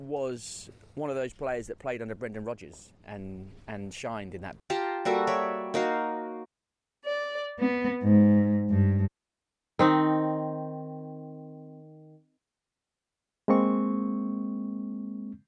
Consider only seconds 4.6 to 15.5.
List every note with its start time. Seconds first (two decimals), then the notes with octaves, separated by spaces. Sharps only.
4.70 F4 G4 A5 A#5
5.05 G3 A#3 F#4 A4
5.27 C#5 D5 E5
5.74 A#3 D#4 F#4 F5
7.04 D5
7.58 B3
8.01 G#2
8.69 G2
9.79 D#3 C4 D#4
13.48 G#3 A#3 C4 C#6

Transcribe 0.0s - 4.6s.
was one of those players that played under Brendan Rodgers and and shined in that